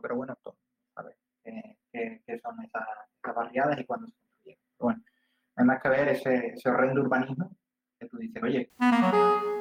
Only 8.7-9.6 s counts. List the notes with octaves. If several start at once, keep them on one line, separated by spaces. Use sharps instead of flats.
B3
A#3
F#3
G#4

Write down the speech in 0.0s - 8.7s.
pero bueno, todo, ¿sabes? Que, son esas, barriadas y cuándo se construyeron. Bueno, hay más que ver ese, ese horrendo urbanismo que tú dices, oye,